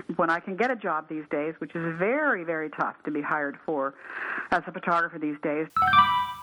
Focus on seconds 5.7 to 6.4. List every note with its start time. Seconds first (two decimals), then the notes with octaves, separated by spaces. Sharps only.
5.77 E6
5.82 F#5
5.88 G6
5.93 D6
5.99 B5